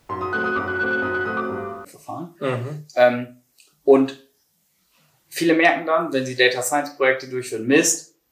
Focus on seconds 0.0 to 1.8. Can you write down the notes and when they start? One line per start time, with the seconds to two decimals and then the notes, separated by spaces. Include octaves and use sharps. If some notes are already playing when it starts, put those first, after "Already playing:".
0.09 F#2 C6
0.21 D#6
0.32 F#3 A3 C4 F#6
0.44 D#6
0.56 F#2 D6
0.67 F#6
0.79 F#3 A3 C4 F#6
0.91 F#6
1.02 F#2 D#6
1.14 F#6
1.25 F#3 A3 C4 D#6
1.37 D6
1.49 G2